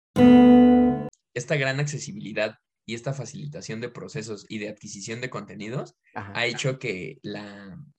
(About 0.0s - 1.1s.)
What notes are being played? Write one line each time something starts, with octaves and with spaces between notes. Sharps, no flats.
D2 B3